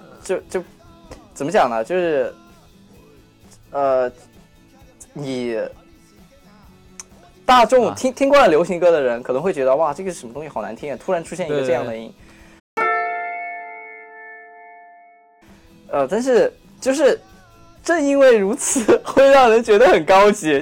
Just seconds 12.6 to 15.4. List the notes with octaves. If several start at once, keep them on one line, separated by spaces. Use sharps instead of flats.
A4 F5